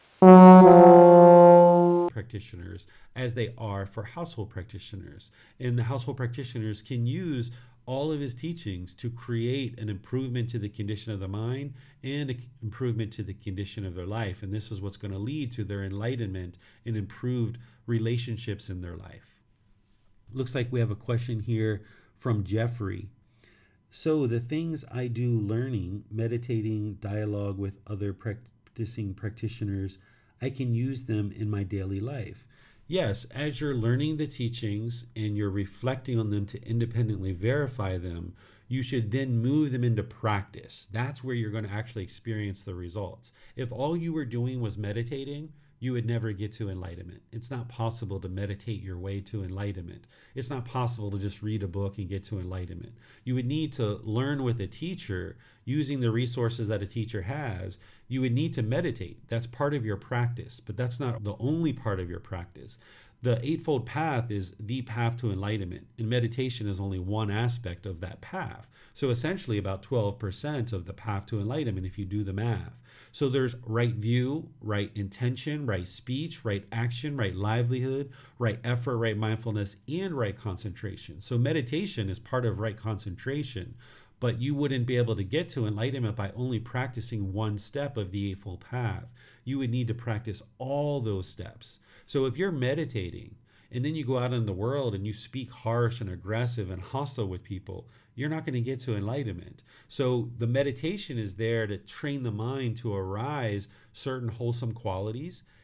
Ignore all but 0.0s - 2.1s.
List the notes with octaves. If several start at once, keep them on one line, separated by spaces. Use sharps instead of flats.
F#3
F3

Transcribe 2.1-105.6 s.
practitioners as they are for household practitioners. And the household practitioners can use all of his teachings to create an improvement to the condition of the mind and an improvement to the condition of their life. And this is what's going to lead to their enlightenment and improved relationships in their life. Looks like we have a question here from Jeffrey. So, the things I do learning, meditating, dialogue with other practicing practitioners, I can use them in my daily life yes, as you're learning the teachings and you're reflecting on them to independently verify them, you should then move them into practice. That's where you're going to actually experience the results. If all you were doing was meditating, you would never get to enlightenment. It's not possible to meditate your way to enlightenment. It's not possible to just read a book and get to enlightenment. You would need to learn with a teacher using the resources that a teacher has. You would need to meditate. That's part of your practice, but that's not the only part of your practice. The Eightfold Path is the path to enlightenment, and meditation is only one aspect of that path. So, essentially, about 12% of the path to enlightenment if you do the math. So, there's right view, right intention, right speech, right action, right livelihood, right effort, right mindfulness, and right concentration. So, meditation is part of right concentration but you wouldn't be able to get to enlightenment by only practicing one step of the Eightfold Path. You would need to practice all those steps. So if you're meditating and then you go out in the world and you speak harsh and aggressive and hostile with people, you're not going to get to enlightenment. So the meditation is there to train the mind to arise certain wholesome qualities